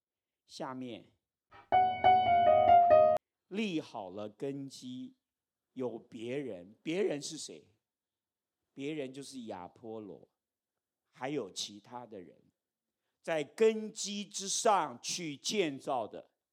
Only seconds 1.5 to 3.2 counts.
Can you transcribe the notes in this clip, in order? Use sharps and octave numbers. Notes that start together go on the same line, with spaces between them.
F#5
F#5
F5
D#5
F5
D#5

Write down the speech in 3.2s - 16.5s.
立好了根基，有别人，别人是谁？别人就是亚波罗，还有其他的人，在根基之上去建造的